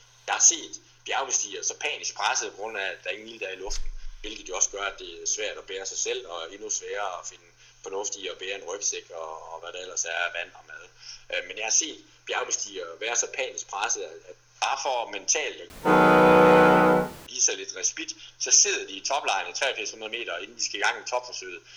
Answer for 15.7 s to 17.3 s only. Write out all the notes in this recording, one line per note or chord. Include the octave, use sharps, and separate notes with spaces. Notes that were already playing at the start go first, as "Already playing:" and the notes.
D#3 F#3 G#3 B3 A4 B4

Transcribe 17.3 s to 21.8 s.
give sig lidt respit, så sidder de i toplejene 8300 meter, inden de skal i gang med topforsøget,